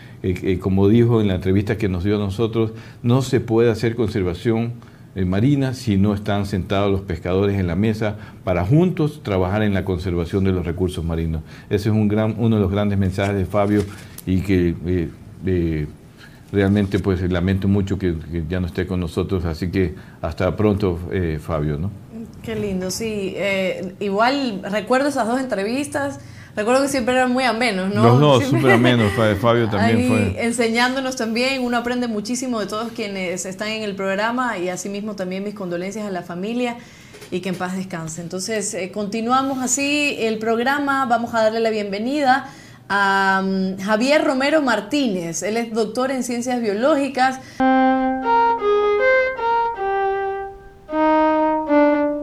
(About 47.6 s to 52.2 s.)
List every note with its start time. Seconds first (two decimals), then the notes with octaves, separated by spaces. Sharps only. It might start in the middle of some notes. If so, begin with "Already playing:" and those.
Already playing: C4
48.23 A#4
48.61 G#4
49.00 C5
49.39 A#4
49.77 G4
50.92 D#4
51.69 D4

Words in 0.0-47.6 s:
eh, eh, como dijo en la entrevista que nos dio a nosotros, no se puede hacer conservación eh, marina si no están sentados los pescadores en la mesa para juntos trabajar en la conservación de los recursos marinos. Ese es un gran, uno de los grandes mensajes de Fabio y que realmente pues lamento mucho que, ya no esté con nosotros, así que hasta pronto Fabio, ¿no? Qué lindo, sí. igual recuerdo esas dos entrevistas Recuerdo que siempre eran muy amenos, ¿no? Los dos, súper amenos. Fabio también fue. Enseñándonos también, uno aprende muchísimo de todos quienes están en el programa y asimismo también mis condolencias a la familia y que en paz descanse. Entonces, eh, continuamos así el programa. Vamos a darle la bienvenida a mm, Javier Romero Martínez. Él es doctor en ciencias biológicas,